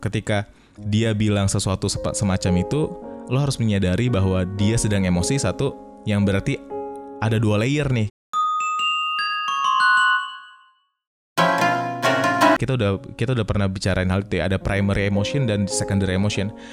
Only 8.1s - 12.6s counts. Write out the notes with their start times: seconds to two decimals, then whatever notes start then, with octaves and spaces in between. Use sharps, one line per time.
8.33 D#6
8.60 E7
8.79 F7
9.19 G#6
9.48 C#6
9.64 C6
9.80 F#6
9.97 F#7
11.38 F3 C#4 E4 C#5 G5
11.58 B2 F4
12.02 A2 C3 C#4 F#4 A#4 D5
12.24 F4
12.41 G3 G#3 C#4 D#4 E4 F#4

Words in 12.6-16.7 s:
Kita udah kita udah pernah bicarain hal itu. Ya. Ada primary emotion dan secondary emotion.